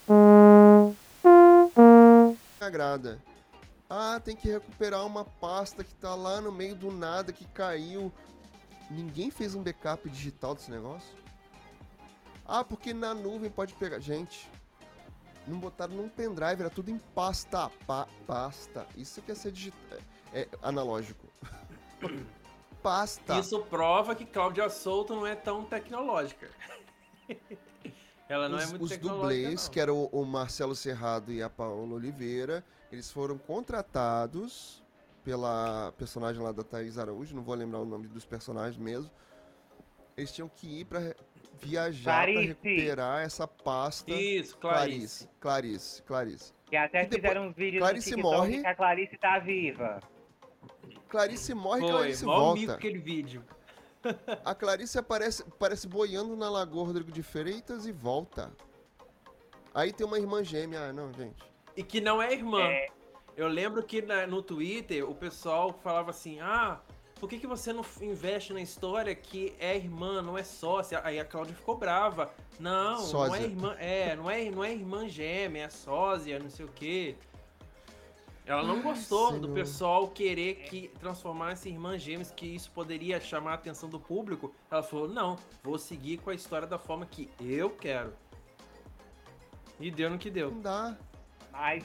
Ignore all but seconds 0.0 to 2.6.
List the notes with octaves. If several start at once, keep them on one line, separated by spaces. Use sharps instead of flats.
G#3
F4
A#3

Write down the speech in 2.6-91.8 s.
agrada. Ah, tem que recuperar uma pasta que tá lá no meio do nada que caiu. Ninguém fez um backup digital desse negócio? Ah, porque na nuvem pode pegar. Gente, não botaram num pendrive, era tudo em pasta. Pa- pasta. Isso quer ser digital. É, é analógico. pasta. Isso prova que Cláudia Souto não é tão tecnológica. Ela não os, é muito os dublês, não. que era o, o Marcelo Serrado e a Paola Oliveira, eles foram contratados pela personagem lá da Thaís Araújo, não vou lembrar o nome dos personagens mesmo. Eles tinham que ir para viajar para recuperar essa pasta. Isso, Clarice. Clarice, Clarice, Clarice. Que até E depois- fizeram uns vídeos Clarice morre. que a Clarice tá viva. Clarice morre, Foi, Clarice mó mico volta. aquele vídeo. A Clarice aparece, aparece boiando na Lagoa Rodrigo de Freitas e volta. Aí tem uma irmã gêmea. Ah, não, gente. E que não é irmã. É. Eu lembro que na- no Twitter o pessoal falava assim: ah, por que, que você não investe na história que é irmã, não é sócia? Aí a Cláudia ficou brava. Não, não Sósia. é irmã. É, não é, não é irmã gêmea, é sósia, não sei o quê. Ela não gostou do Senhor. pessoal querer que transformasse em irmãs gêmeas, que isso poderia chamar a atenção do público. Ela falou: não, vou seguir com a história da forma que eu quero. E deu no que deu. Não dá. Mais